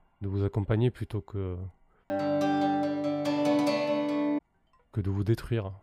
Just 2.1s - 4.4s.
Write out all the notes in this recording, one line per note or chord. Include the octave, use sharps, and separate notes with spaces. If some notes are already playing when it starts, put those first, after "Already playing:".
Already playing: G2 G3
D3
G3 G4
G3
G3
D3
B2 D4
A3 B3
B3
A3 D4
A3
A3